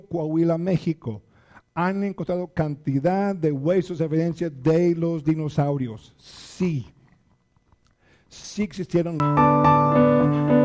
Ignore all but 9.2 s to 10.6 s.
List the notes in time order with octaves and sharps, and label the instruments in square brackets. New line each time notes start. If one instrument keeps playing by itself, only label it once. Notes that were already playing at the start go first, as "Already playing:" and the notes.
Already playing: [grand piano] D3 B5 E6
B3 D4 A5 D6
D3 A5 D6
B3 D4
D3
B3 D4